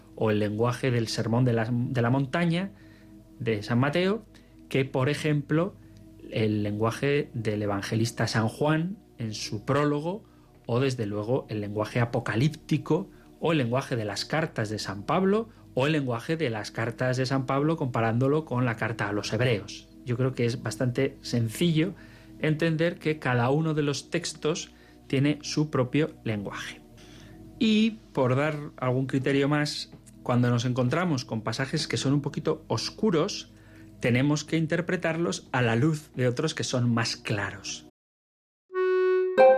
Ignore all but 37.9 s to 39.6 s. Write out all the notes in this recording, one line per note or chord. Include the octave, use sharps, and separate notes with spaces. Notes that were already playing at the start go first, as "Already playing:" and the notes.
F#4
C5 G5